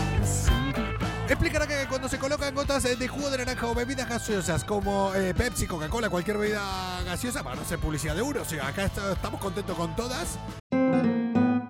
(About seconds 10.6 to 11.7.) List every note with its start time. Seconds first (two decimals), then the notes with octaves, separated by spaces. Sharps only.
10.72 C4
10.88 E3
10.93 B3
11.04 A#3
11.35 A2 B3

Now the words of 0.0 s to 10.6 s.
Explicará que cuando se colocan gotas de jugo de naranja o bebidas gaseosas como eh, Pepsi, Coca-Cola, cualquier bebida gaseosa, para no hacer publicidad de uno, o sea, acá estamos contentos con todas,